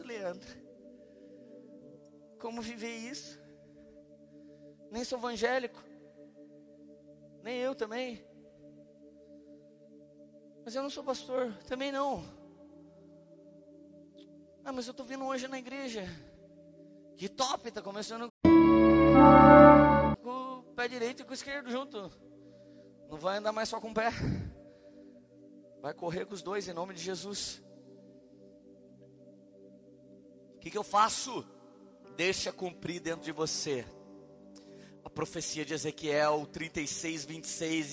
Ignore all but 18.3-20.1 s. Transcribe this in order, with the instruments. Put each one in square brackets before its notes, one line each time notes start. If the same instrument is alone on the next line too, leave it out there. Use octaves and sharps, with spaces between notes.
[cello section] D2 C#5 [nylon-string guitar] E4
[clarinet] C4 [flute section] D4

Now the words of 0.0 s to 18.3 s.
Leandro? Como viver isso? Nem sou evangélico, nem eu também. Mas eu não sou pastor, também não. Ah, mas eu estou vindo hoje na igreja. Que top, está começando